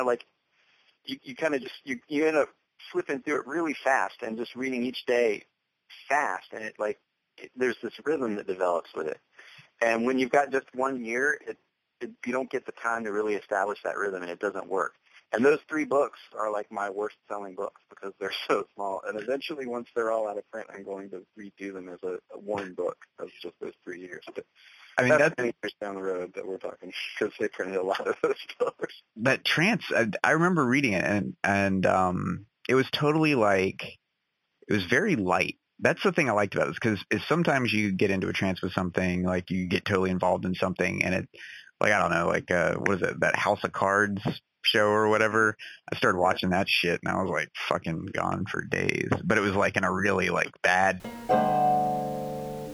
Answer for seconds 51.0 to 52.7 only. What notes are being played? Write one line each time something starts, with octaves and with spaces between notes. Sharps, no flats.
A#3
D3 G3 A3 C5 D#5 F#5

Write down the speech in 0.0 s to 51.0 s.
like, you, you kind of just, you, you end up flipping through it really fast and just reading each day fast, and it like, it, there's this rhythm that develops with it. And when you've got just one year, it, it, you don't get the time to really establish that rhythm, and it doesn't work. And those three books are like my worst selling books because they're so small. And eventually, once they're all out of print, I'm going to redo them as a, a one book of just those three years. But I mean, that's that many years down the road that we're talking because they printed a lot of those books. that trance. I, I remember reading it, and and um, it was totally like it was very light. That's the thing I liked about this because is sometimes you get into a trance with something, like you get totally involved in something, and it, like I don't know, like uh, what is it, that House of Cards show or whatever. I started watching that shit, and I was like fucking gone for days. But it was like in a really like bad